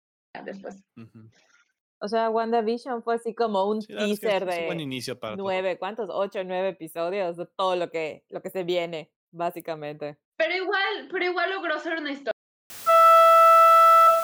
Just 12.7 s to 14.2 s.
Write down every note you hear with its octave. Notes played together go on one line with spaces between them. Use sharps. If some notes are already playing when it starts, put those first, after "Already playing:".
E5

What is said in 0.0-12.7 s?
después. Ujú. O sea, WandaVision fue así como un Sí, es que teaser de buen inicio para todo. nueve, ¿cuántos? Ocho, nueve episodios de todo lo que, lo que se viene, básicamente. Pero igual, pero igual logró ser una historia